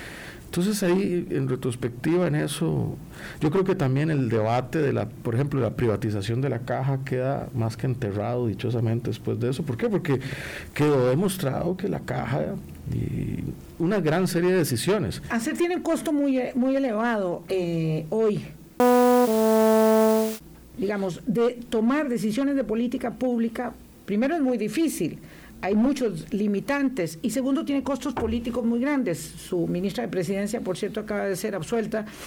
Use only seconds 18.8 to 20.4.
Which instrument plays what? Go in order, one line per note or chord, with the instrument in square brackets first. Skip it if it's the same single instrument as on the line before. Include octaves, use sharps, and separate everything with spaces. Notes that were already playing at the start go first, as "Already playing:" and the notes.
Already playing: [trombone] B3
A3